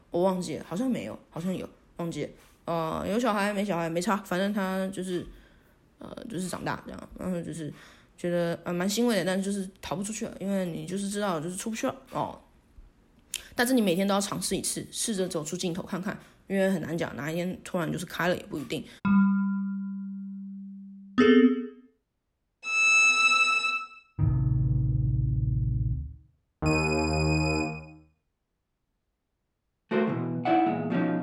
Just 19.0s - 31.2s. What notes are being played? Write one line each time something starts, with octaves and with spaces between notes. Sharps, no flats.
G3
B3 C4 G#4 A4
E6
A1 D2 C3 D#3
D#2 D#7
A3 F#4 A#4 C5
B2 E3
D#4 E4 D5 E5 F#5
E2 A#2 G#3
B2 F3 C#4 D#4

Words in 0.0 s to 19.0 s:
我忘记了，好像没有，好像有，忘记了。呃，有小孩没小孩没差，反正他就是呃就是长大这样，然后就是觉得呃蛮欣慰的，但是就是逃不出去了，因为你就是知道就是出不去了哦。但是你每天都要尝试一次，试着走出镜头看看，因为很难讲哪一天突然就是开了也不一定。